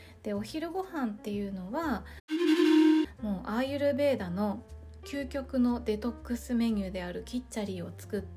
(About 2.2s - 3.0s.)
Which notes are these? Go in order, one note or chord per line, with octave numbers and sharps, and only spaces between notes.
D#4
F4
D#4
F4
D#4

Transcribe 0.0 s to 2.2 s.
でお昼ご飯っていうのは